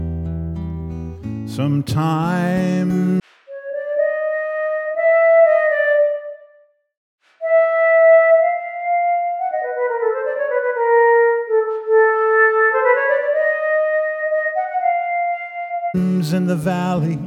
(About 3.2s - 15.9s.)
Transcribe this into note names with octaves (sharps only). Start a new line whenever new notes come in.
C#5
D5
D#5
E5
D#5
D5
E5
F5
F#5
D#5
B4
B4
A#4
A4
C5
D5
C#5
B4
B4
A#4
A4
A4
C5
B4
C#5
D5
D5
D#5
D#5
F#5
F#5
F5
F5